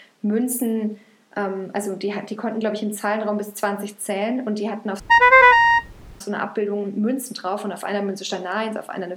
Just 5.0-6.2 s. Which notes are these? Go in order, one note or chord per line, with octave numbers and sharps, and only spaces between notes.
A#5
B4
C5
B4
A#5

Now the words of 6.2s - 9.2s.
so einer Abbildung Münzen drauf und auf einer Münze stand eine 1, auf einer eine